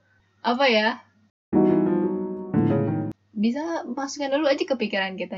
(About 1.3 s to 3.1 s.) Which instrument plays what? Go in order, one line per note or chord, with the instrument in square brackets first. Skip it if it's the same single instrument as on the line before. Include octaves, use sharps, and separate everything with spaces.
[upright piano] E3 [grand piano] G3 B3 D#4 F#4
[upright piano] E3
F3
F#3
[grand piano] A2 F3 G#3 B3 E4 [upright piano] D3
[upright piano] C#3
D#3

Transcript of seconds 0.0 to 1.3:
apa ya